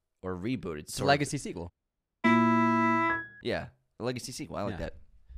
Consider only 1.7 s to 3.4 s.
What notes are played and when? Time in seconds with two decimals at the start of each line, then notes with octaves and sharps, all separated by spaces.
2.24 A#2 E4
3.10 G#6